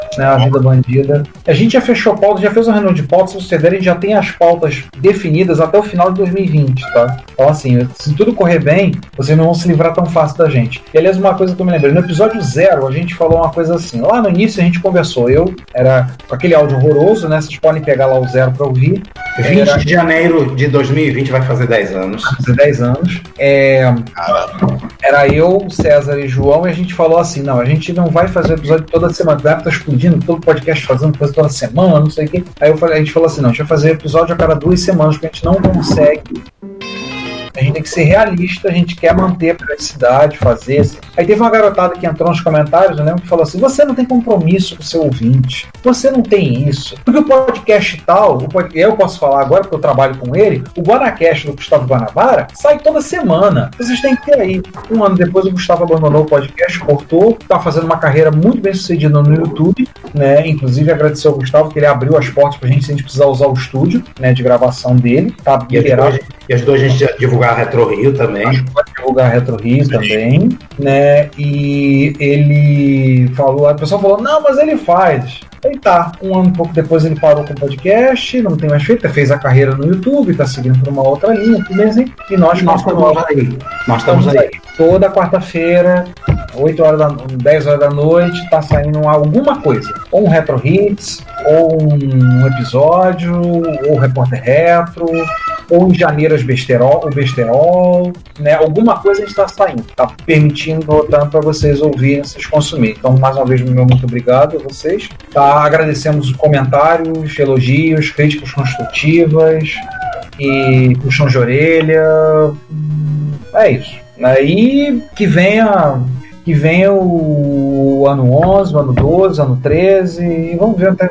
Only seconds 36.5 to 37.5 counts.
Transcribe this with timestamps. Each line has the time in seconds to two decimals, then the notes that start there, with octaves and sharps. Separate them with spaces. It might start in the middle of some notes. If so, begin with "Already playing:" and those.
36.62 G3
36.82 A#3 C5
36.97 C5
37.02 C2
37.12 G#4
37.22 A#2 D#5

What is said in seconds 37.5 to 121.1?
A gente tem que ser realista, a gente quer manter a periodicidade, fazer. Assim. Aí teve uma garotada que entrou nos comentários, eu lembro, que falou assim: você não tem compromisso com o seu ouvinte, você não tem isso. Porque o podcast tal, o pod... eu posso falar agora, porque eu trabalho com ele, o Guanacast do Gustavo Guanabara sai toda semana. Vocês têm que ter aí. Um ano depois o Gustavo abandonou o podcast, cortou, está fazendo uma carreira muito bem sucedida no YouTube, né? Inclusive agradecer ao Gustavo que ele abriu as portas para a gente se a gente precisar usar o estúdio, né, de gravação dele, tá liberado. E ajudou a gente a divulgar a Retro Rio também. Ajudou a divulgar a Retro Rio também, né? E ele falou, a pessoa falou: "Não, mas ele faz". Aí tá, um ano e pouco depois ele parou com o podcast, não tem mais feito, fez a carreira no YouTube, tá seguindo por uma outra linha, tudo bem assim. E nós, nós estamos aí. Nós estamos aí. aí. Toda quarta-feira, 8 horas da 10 horas da noite, tá saindo alguma coisa. Ou um Retro Hits, ou um episódio, ou Repórter Retro, ou em janeiro as besterol, o besterol, né? Alguma coisa a gente está saindo, tá permitindo tanto para vocês ouvirem, vocês consumirem. Então, mais uma vez, meu muito obrigado a vocês. Tá? Agradecemos os comentários, elogios, críticas construtivas e puxão de orelha. É isso. Aí que venha que venha o ano 11, o ano 12, o ano 13 e vamos ver até